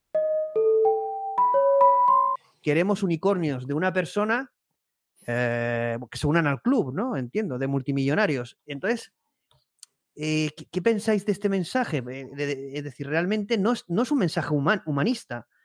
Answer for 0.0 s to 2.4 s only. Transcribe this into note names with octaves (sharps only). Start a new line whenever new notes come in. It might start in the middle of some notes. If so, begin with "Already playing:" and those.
D#5
A4
G5
B5
C#5
B5
C6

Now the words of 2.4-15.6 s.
queremos unicornios de una persona eh, que se unan al club, ¿no? Entiendo, de multimillonarios. Entonces, eh, ¿qué, qué pensáis de este mensaje? Eh, es decir, realmente no es, no es un mensaje human- humanista.